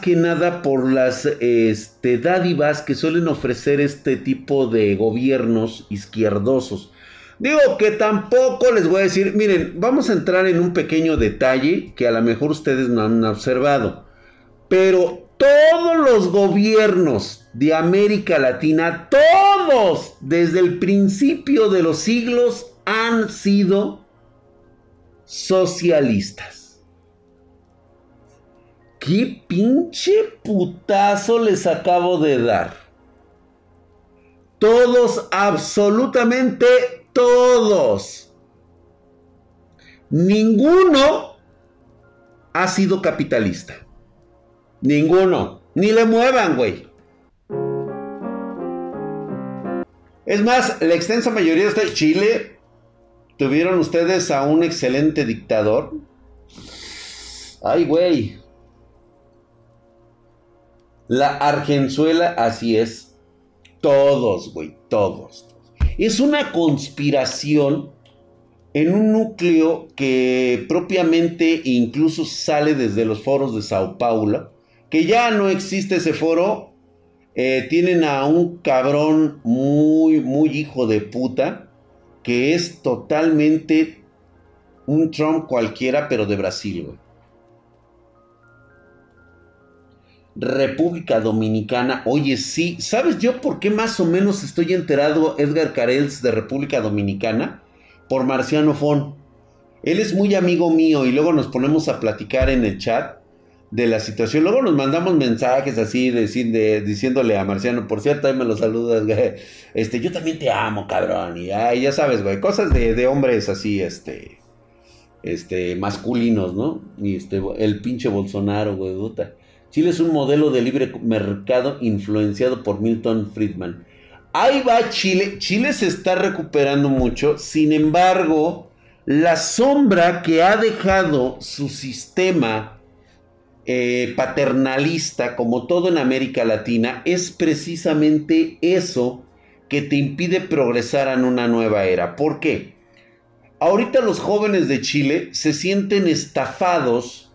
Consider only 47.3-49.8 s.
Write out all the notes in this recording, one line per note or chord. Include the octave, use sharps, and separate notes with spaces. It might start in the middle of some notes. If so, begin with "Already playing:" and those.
C#3 F3 G#3
G#3 C#4 G4
G3 A#3 C#4
F3 C4 G4
D#3 G#3 C#4 G#4
C3 G3 C4
G3 C4 F4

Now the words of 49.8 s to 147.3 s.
Es más, la extensa mayoría de Chile tuvieron ustedes a un excelente dictador. Ay, güey. La Argenzuela, así es. Todos, güey, todos. Es una conspiración en un núcleo que propiamente incluso sale desde los foros de Sao Paulo, que ya no existe ese foro eh, tienen a un cabrón muy, muy hijo de puta. que es totalmente un Trump cualquiera, pero de Brasil, güey. República Dominicana. Oye, sí. ¿Sabes yo por qué más o menos estoy enterado, Edgar Carels, de República Dominicana? Por Marciano Fon. Él es muy amigo mío y luego nos ponemos a platicar en el chat de la situación. Luego nos mandamos mensajes así diciéndole a Marciano, por cierto, ahí me lo saludas. Este, yo también te amo, cabrón. Y ya sabes, güey, cosas de, hombres así, este, este, masculinos, ¿no? Y este, el pinche Bolsonaro, güey. Chile es un modelo de libre mercado influenciado por Milton Friedman. Ahí va Chile. Chile se está recuperando mucho. Sin embargo, la sombra que ha dejado su sistema eh, paternalista, como todo en América Latina, es precisamente eso que te impide progresar en una nueva era. ¿Por qué? Ahorita los jóvenes de Chile se sienten estafados